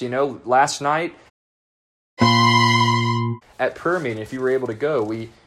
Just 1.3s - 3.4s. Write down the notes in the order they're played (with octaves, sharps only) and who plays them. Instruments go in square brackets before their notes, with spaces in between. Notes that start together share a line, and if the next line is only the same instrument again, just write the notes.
[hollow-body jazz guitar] A#2 [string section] B5 C6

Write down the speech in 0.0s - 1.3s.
You know, last night